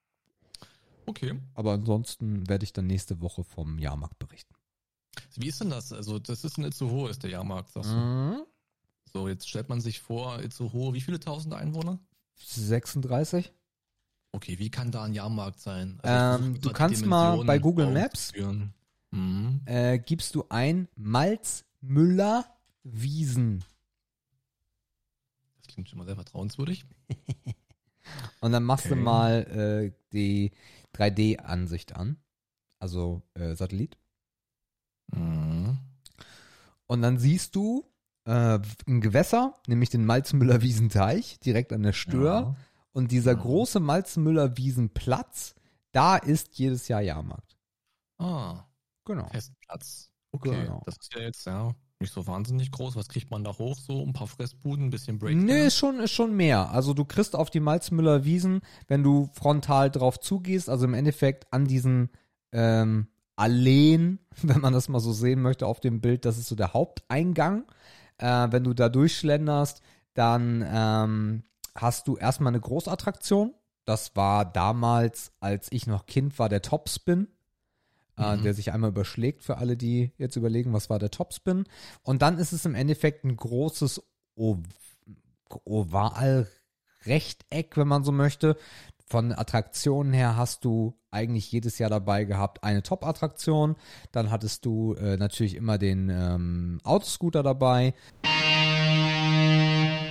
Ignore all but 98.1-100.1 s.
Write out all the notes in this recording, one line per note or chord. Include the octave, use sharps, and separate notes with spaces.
D#3 A#5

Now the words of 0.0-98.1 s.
Okay. Aber ansonsten werde ich dann nächste Woche vom Jahrmarkt berichten. Wie ist denn das? Also, das ist in Itzehoe, ist der Jahrmarkt, sagst du. Mhm. So, jetzt stellt man sich vor, Itzehoe, wie viele tausend Einwohner? 36? Okay, wie kann da ein Jahrmarkt sein? Ähm, ich versuch du kannst mal bei Google Maps-. Mhm. äh, gibst du ein Malz Müller Wiesen. Das klingt schon mal sehr vertrauenswürdig. Und dann machst du Okay. mal äh, die 3D-Ansicht an. Also äh, Satellit. Mhm. Und dann siehst du äh, ein Gewässer, nämlich den Malzmüller-Wiesenteich, direkt an der Stör. Ja. Und dieser Ja. große Malzmüller-Wiesenplatz, da ist jedes Jahr Jahrmarkt. Ah, Genau. Festplatz. Okay, Genau. das ist ja jetzt ja nicht so wahnsinnig groß. Was kriegt man da hoch? So ein paar Fressbuden, ein bisschen Breakdance? Nee, ist schon, ist schon mehr. Also du kriegst auf die Malzmüller Wiesen, wenn du frontal drauf zugehst, also im Endeffekt an diesen ähm, Alleen, wenn man das mal so sehen möchte auf dem Bild, das ist so der Haupteingang. Äh, wenn du da durchschlenderst, dann ähm, hast du erstmal eine Großattraktion. Das war damals, als ich noch Kind war, der Topspin äh, der sich einmal überschlägt für alle, die jetzt überlegen, was war der Topspin. Und dann ist es im Endeffekt ein großes o Oval-Rechteck, wenn man so möchte. Von Attraktionen her hast du eigentlich jedes Jahr dabei gehabt eine Top-Attraktion. Dann hattest du äh, natürlich immer den ähm, Autoscooter dabei.